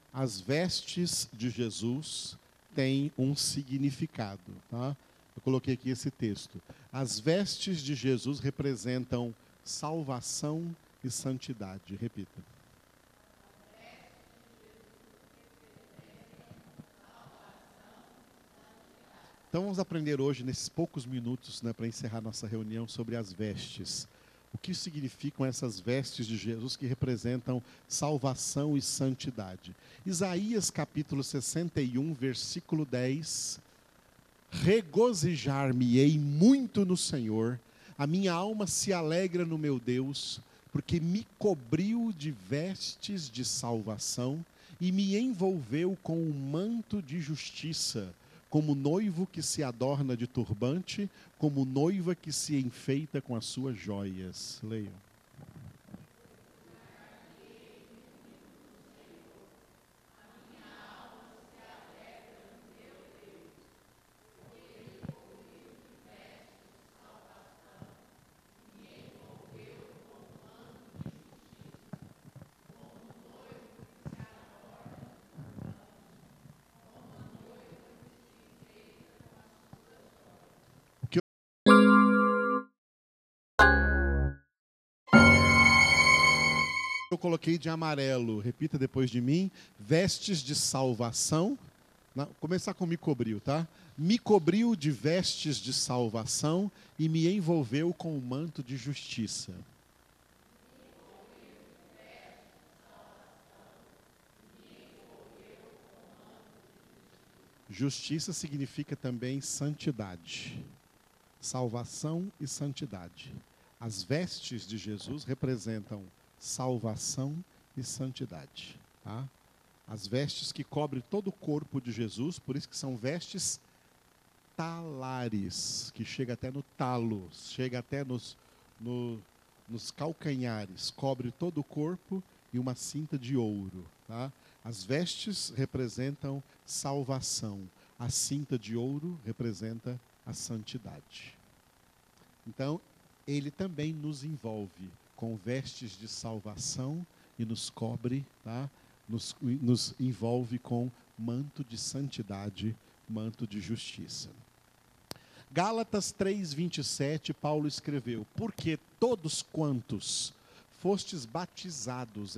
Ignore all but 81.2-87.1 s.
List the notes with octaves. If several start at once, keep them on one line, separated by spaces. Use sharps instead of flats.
G#3 C4 B4 C6 D6 F6
C#2 G4 G#4 C5 F#6 G#6
F#1 D#2 C6 F6 C#7